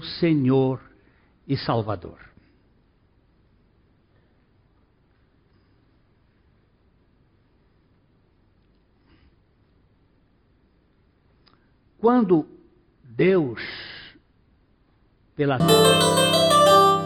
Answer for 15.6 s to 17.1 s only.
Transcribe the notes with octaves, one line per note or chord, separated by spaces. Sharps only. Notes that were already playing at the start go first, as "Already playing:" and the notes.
Already playing: G2 E3
A4
C5
B4
C5
E5
D5
G4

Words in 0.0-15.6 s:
Senhor e Salvador. Quando Deus, pela